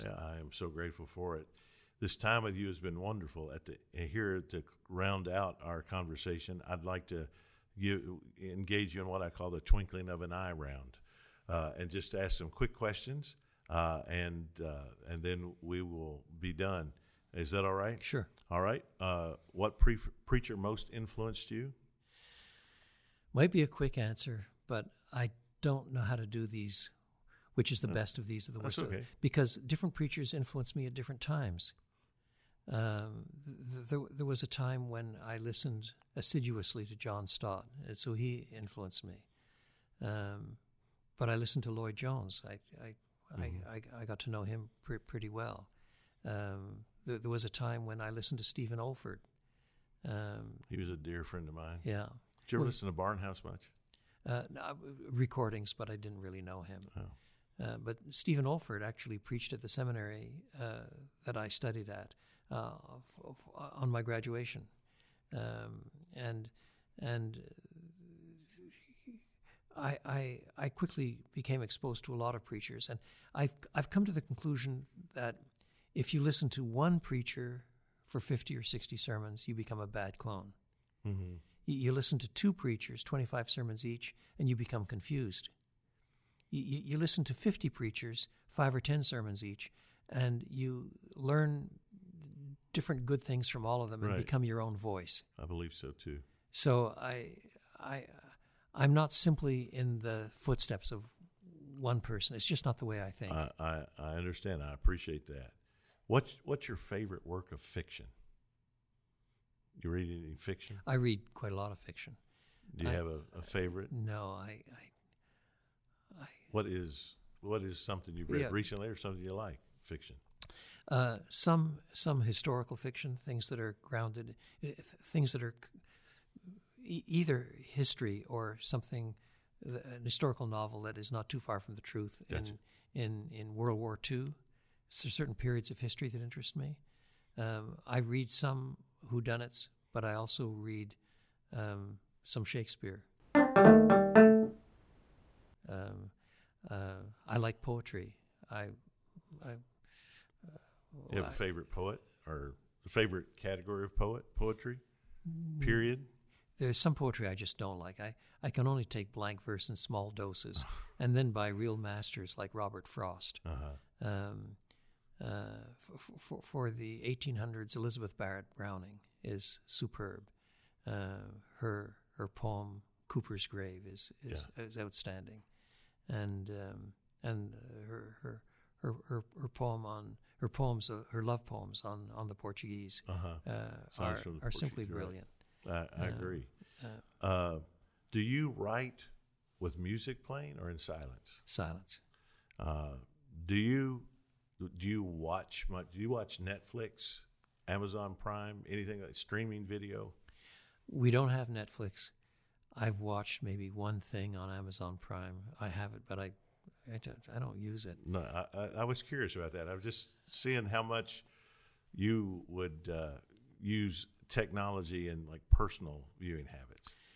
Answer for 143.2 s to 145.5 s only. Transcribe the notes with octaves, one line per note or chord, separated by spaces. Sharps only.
D4
C4
G3
D#2 D#3 A3
G3
A3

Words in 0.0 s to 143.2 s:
I am so grateful for it. This time with you has been wonderful. At the here to round out our conversation, I'd like to give, engage you in what I call the twinkling of an eye round, uh, and just ask some quick questions, uh, and uh, and then we will be done. Is that all right? Sure. All right. Uh, what pre- preacher most influenced you? Might be a quick answer, but I don't know how to do these. Which is the best of these or the worst? That's of okay. Because different preachers influenced me at different times. Um, th- there, there was a time when I listened assiduously to John Stott, and so he influenced me. Um, but I listened to Lloyd Jones. I, I, Mm-hmm. I, I, got to know him pre- pretty well. Um, there, there was a time when I listened to Stephen Olford. Um, He was a dear friend of mine. yeah. Did you ever listen to Barnhouse much? Uh, no, recordings, but I didn't really know him. Oh. Uh, but Stephen Olford actually preached at the seminary uh, that I studied at uh, f- f- on my graduation, um, and and I, I I quickly became exposed to a lot of preachers, and I've I've come to the conclusion that if you listen to one preacher for fifty or sixty sermons, you become a bad clone. You, you listen to two preachers, 25 sermons each, and you become confused. You, listen to 50 preachers, five or 10 sermons each, and you learn different good things from all of them and Right. become your own voice. I believe so too. So I, I, I'm not simply in the footsteps of one person. It's just not the way I think. I, I, I understand. I appreciate that. What's what's your favorite work of fiction? You read any fiction? I read quite a lot of fiction. Do you have a, a favorite? No, I, I What is what is something you've read Yeah. recently or something you like? Fiction. Uh, some some historical fiction, things that are grounded, eh, things that are e- either history or something, an historical novel that is not too far from the truth. Gotcha. In in in World War II, there's certain periods of history that interest me. Um, I read some whodunits, but I also read um, some Shakespeare.